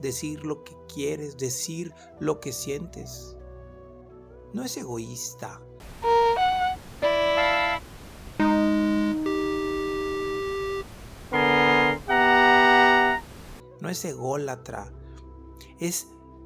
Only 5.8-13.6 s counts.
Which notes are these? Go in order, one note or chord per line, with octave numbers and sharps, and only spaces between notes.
A#4
F#5
E4 D5
F5 A5 E6
G#3 D#4
G4
D3 B3 A#4 G#5 C6
B3 G4 E5 F#5 A#5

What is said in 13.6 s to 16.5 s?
no es ególatra. Es